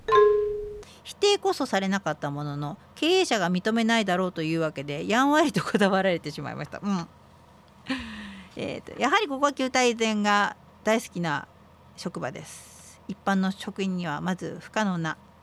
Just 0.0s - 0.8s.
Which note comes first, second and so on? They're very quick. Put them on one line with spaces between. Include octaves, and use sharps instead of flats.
A4 C6 G#4